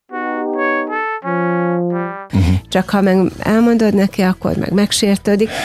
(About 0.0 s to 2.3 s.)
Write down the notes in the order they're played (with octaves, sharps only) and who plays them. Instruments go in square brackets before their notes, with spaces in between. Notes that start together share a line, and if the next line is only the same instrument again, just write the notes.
[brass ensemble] B3 D#4 G4 [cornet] F#4
[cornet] C#5
A4
[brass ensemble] F3 [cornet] C#4
[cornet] G3